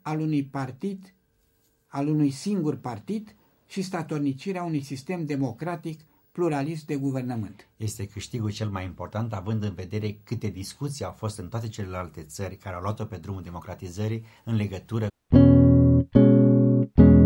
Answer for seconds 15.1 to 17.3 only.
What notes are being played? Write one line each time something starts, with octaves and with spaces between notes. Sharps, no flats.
E2 B2 A#3 C#4
B2 G#3 C#4
E2 B2 G#3 C#4